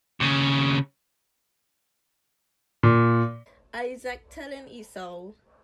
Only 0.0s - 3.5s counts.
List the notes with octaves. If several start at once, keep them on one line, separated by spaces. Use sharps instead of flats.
D#2 C#3
A#2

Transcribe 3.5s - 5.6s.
Isaac telling Esau